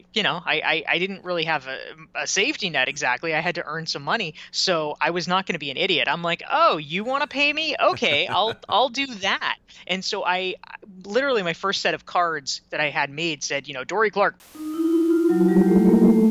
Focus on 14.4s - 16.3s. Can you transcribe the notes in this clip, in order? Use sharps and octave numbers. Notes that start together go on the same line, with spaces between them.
D#4
E4
F4
E4
F4
F#3 F#4
G3 G4
A3 A4
A#3 A#4
A3 A4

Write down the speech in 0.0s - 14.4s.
you know, I, I, I, didn't really have a, a, safety net exactly. I had to earn some money, so I was not going to be an idiot. I'm like, oh, you want to pay me? Okay, I'll I'll do that. And so I literally my first set of cards that I had made said, you know, Dorie Clark,